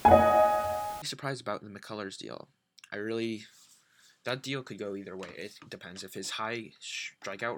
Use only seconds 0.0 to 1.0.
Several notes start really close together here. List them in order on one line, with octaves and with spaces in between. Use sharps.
G#5 F#5 D#5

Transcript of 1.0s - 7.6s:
surprised about the McCullers deal. I really that deal could go either way. It depends if his high strikeout